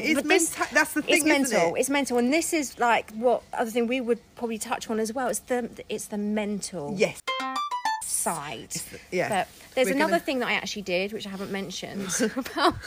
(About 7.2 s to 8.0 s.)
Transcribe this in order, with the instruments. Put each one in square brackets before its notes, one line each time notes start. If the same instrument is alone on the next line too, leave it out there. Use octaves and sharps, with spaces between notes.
[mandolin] C5
C4
D6
B5
A5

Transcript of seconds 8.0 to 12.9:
side. the- yeah. But there's We're another gonna- thing that I actually did, which I haven't mentioned about